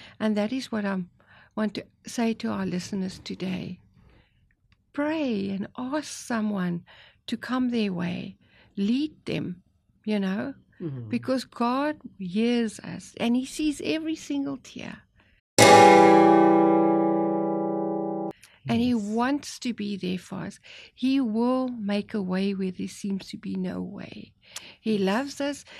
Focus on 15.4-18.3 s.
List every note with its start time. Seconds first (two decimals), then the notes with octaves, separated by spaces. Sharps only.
15.58 C#3 E3 G3